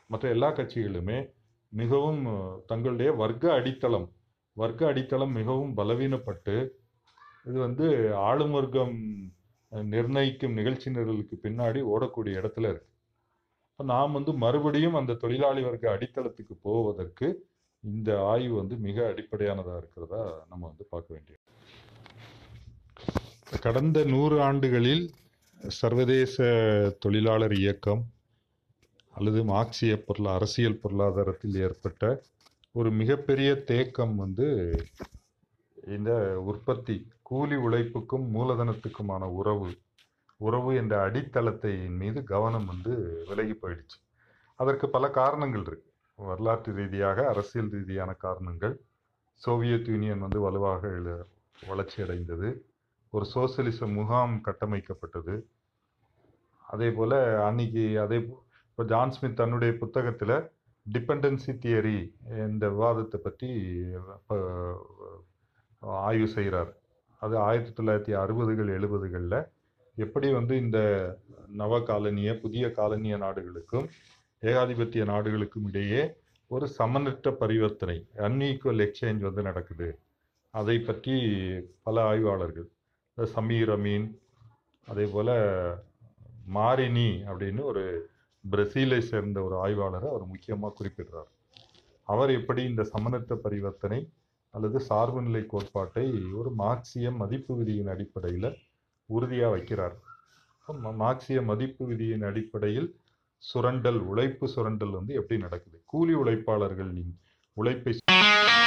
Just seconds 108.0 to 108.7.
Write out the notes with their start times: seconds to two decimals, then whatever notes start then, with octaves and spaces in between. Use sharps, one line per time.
108.09 F#3
108.21 G#3
108.47 A#3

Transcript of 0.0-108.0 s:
மற்ற எல்லா கட்சிகளுமே மிகவும் தங்களுடைய வர்க்க அடித்தளம் வர்க்க அடித்தளம் மிகவும் பலவீனப்பட்டு இது வந்து ஆளும் வர்க்கம் நிர்ணயிக்கும் நிகழ்ச்சி நிரலுக்கு பின்னாடி ஓடக்கூடிய இடத்துல இருக்கு. இப்போ நாம் வந்து மறுபடியும் அந்த தொழிலாளி வர்க்க அடித்தளத்துக்கு போவதற்கு இந்த ஆய்வு வந்து மிக அடிப்படையானதாக இருக்கிறதா நம்ம வந்து பார்க்க வேண்டியது. கடந்த நூறு ஆண்டுகளில் சர்வதேச தொழிலாளர் இயக்கம் அல்லது மார்க்சிய பொருள் அரசியல் பொருளாதாரத்தில் ஏற்பட்ட ஒரு மிகப்பெரிய தேக்கம் வந்து இந்த உற்பத்தி கூலி உழைப்புக்கும் மூலதனத்துக்குமான உறவு உறவு என்ற அடித்தளத்தின் மீது கவனம் வந்து விலகி போயிடுச்சு. அதற்கு பல காரணங்கள் இருக்கு. வரலாற்று ரீதியாக அரசியல் ரீதியான காரணங்கள். சோவியத் யூனியன் வந்து வலுவாக எழு- வளர்ச்சி அடைந்தது ஒரு சோசியலிச முகாம் கட்டமைக்கப்பட்டது. அதே போல் அன்னைக்கு அதே இப்போ ஜான் ஸ்மித் தன்னுடைய புத்தகத்தில் டிபெண்டன்சி தியரி என்ற விவாதத்தை பற்றி ஆய்வு செய்கிறார் அது ஆயிரத்தி தொள்ளாயிரத்தி அறுபதுகள் எழுபதுகளில் எப்படி வந்து இந்த நவ காலனிய புதிய காலனிய நாடுகளுக்கும் ஏகாதிபத்திய நாடுகளுக்கும் இடையே ஒரு சமநற்ற பரிவர்த்தனை அன்ஈக்குவல் எக்ஸ்சேஞ்ச் வந்து நடக்குது. அதை பற்றி பல ஆய்வாளர்கள் சமீர் அமீன் அதே போல் மாரினி அப்படின்னு ஒரு பிரசீலை சேர்ந்த ஒரு ஆய்வாளரை அவர் முக்கியமாக குறிப்பிடுறார். அவர் எப்படி இந்த சமநற்ற பரிவர்த்தனை அல்லது சார்புநிலை கோட்பாட்டை ஒரு மார்க்சிய மதிப்பு விதியின் அடிப்படையில் உறுதியாக வைக்கிறார். ம- மார்க்சிய மதிப்பு விதியின் அடிப்படையில் சுரண்டல் உழைப்பு சுரண்டல் வந்து எப்படி நடக்குது? கூலி உழைப்பாளர்களின் உழைப்பை